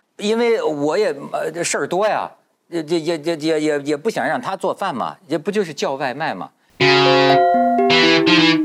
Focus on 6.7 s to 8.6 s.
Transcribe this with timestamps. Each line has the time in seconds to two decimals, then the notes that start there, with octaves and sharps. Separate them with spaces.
6.81 C#3 F#4
7.06 C5
7.30 F5
7.54 B3
7.78 G4
7.90 E3
8.03 E4
8.27 F3 D#4
8.39 E3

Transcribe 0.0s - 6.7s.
因为我也呃事儿多呀，也也也也也也也不想让他做饭嘛，也不就是叫外卖嘛。